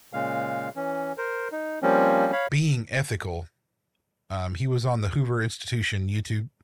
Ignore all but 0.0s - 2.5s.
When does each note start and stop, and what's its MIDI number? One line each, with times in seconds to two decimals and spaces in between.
0.13 0.69 46
0.13 0.69 49
0.13 0.69 56
0.13 0.69 77
0.76 1.12 52
0.76 1.12 61
1.18 1.48 70
1.18 1.48 72
1.52 1.79 63
1.82 2.32 53
1.82 2.32 55
1.82 2.32 58
1.82 2.32 60
1.82 2.32 61
2.32 2.47 73
2.32 2.47 77
2.32 2.47 83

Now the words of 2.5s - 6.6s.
being ethical. Um, he was on the Hoover Institution YouTube